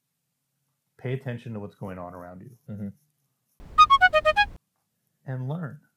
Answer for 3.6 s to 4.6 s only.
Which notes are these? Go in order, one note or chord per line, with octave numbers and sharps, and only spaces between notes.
D#6
C#6
F#5
D#5
D#5
G#5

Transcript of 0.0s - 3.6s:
pay attention to what's going on around you Mhm.